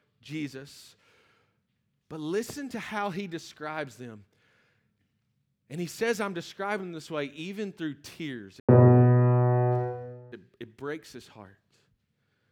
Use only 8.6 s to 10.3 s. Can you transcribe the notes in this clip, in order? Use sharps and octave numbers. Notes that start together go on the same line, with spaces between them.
B2